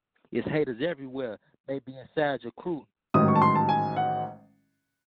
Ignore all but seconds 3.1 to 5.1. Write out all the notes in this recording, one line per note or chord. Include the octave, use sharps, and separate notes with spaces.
A1 G#2 D#3 F#3 D#6
C#6
A5
C6
A5
G#5
F#5